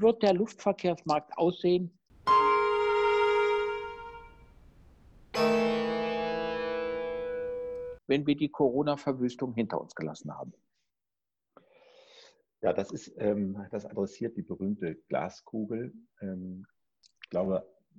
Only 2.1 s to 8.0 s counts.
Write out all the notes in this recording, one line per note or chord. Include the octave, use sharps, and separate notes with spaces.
G#4 A#4 C6
D#3 A3 B4 E5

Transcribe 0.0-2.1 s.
wird der Luftverkehrsmarkt aussehen,